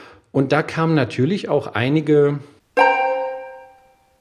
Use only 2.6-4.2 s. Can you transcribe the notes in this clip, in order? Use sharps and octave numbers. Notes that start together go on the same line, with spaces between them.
C5 G5 A#5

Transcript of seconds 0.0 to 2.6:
und da kamen natürlich auch einige